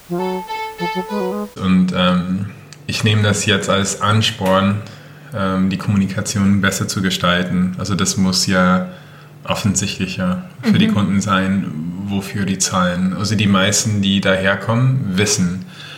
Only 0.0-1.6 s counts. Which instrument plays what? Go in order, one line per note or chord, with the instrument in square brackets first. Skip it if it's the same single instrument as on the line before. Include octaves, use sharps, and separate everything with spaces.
[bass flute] F3
[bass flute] F#3 [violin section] A4
[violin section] A4
[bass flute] F3 [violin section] A4
[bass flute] F#3
[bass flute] G#3 [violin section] B4
[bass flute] F#3
G#3